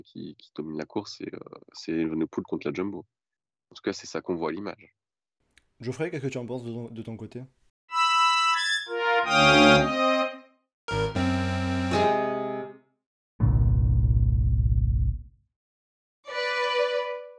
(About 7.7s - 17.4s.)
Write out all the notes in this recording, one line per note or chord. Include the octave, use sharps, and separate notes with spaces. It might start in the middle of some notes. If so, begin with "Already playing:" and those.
B5 E6
G#6 A6
F4 A#4
D2 C#4 F5 G5 D#6
C4 D#5
G#1 A#4
F#2 C4
C3 G#3 G#4
G1 C2 A#2 D3
B4 D5